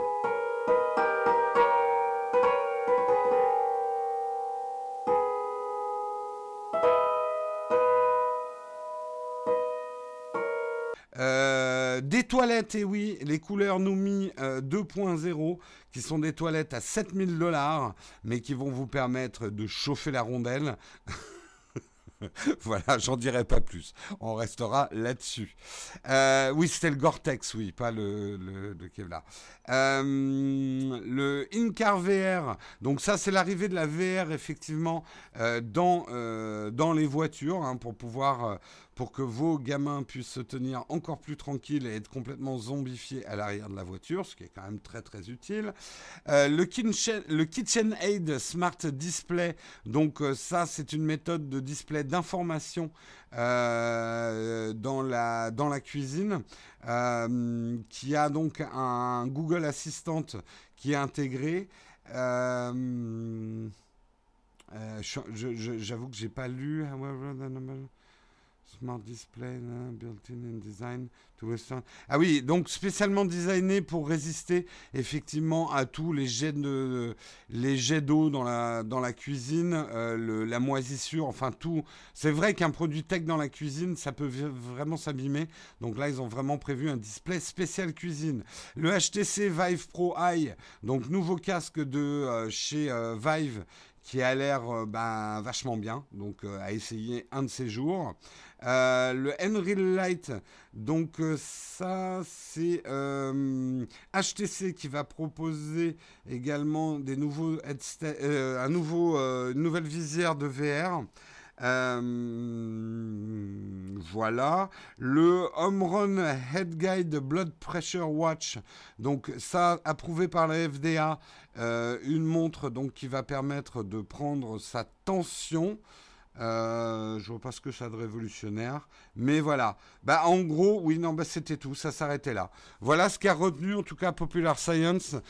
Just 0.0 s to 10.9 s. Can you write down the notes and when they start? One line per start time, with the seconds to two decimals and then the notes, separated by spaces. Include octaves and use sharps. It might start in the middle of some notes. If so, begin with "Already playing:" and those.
Already playing: G#4 B4
0.24 A#4 C#5
0.67 B4 D#5
0.97 G4 A#4
1.26 G4 A#4
1.55 A#4 C#5
2.33 B4
2.43 A#4 C#5
2.87 B4
2.98 C#5
3.08 G#4 B4
3.25 B4
3.31 G4 A#4
5.07 G#4 B4
6.73 E5
6.83 B4 D#5
7.70 B4 D#5
9.46 B4 D#5
10.34 A#4 C#5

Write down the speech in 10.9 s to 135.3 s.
Euh, des toilettes, et oui, les couleurs Numi 2.0, qui sont des toilettes à 7000 dollars, mais qui vont vous permettre de chauffer la rondelle. voilà, j'en dirai pas plus. On restera là-dessus. Euh, oui, c'était le Gore-Tex, oui, pas le, le, Kevlar. Euh, le InCar VR, donc ça c'est l'arrivée de la VR effectivement euh, dans, dans les voitures hein, pour pouvoir pour que vos gamins puissent se tenir encore plus tranquilles et être complètement zombifiés à l'arrière de la voiture, ce qui est quand même très très utile. Euh, le, kitchen, KitchenAid Smart Display, donc euh, ça c'est une méthode de display d'information euh, dans, la, dans la cuisine, qui a donc un Google Assistant qui est intégré. J'avoue que j'ai pas lu. Smart Display, built-in in design to western. Ah oui, donc spécialement designé pour résister effectivement à tous les jets de les jets d'eau dans la dans la cuisine, euh, la moisissure, enfin tout. C'est vrai qu'un produit tech dans la cuisine, ça peut vraiment s'abîmer. Donc là, ils ont vraiment prévu un display spécial cuisine. Le HTC Vive Pro Eye, donc nouveau casque de euh, chez euh, Vive qui a l'air euh, ben, vachement bien, donc euh, à essayer un de ces jours. Euh, le Enreal Light, donc ça c'est HTC qui va proposer également des nouveaux un nouveau, une nouvelle visière de VR. Euh, voilà. Le Home Run Head Guide Blood Pressure Watch. Donc ça, approuvé par la FDA, euh, une montre donc qui va permettre de prendre sa tension. Euh, je vois pas ce que ça de révolutionnaire, mais voilà. Bah en gros, oui, non, bah c'était tout, ça s'arrêtait là. Voilà ce qu'a retenu en tout cas Popular Science